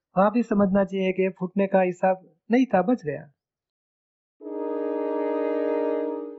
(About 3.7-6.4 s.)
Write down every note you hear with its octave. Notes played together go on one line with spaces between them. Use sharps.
D4 D#4 G#4 A#4